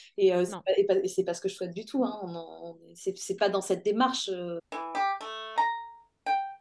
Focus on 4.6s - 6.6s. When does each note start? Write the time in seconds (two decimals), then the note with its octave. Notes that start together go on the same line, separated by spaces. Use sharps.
4.72 E3
4.95 G4
5.21 A3
5.58 A#5
6.26 G5